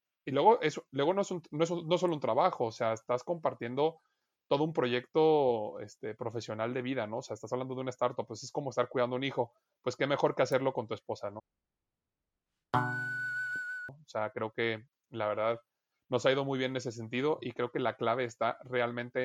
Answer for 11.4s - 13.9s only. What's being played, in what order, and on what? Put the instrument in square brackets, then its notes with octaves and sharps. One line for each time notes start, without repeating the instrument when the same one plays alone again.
[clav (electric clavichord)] B2 D3 [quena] F#6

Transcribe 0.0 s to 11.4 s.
Y luego, eso, luego no, es no, es no solo un trabajo, o sea, estás compartiendo todo un proyecto este, profesional de vida, ¿no? O sea, estás hablando de una startup, pues es como estar cuidando un hijo. Pues qué mejor que hacerlo con tu esposa, ¿no?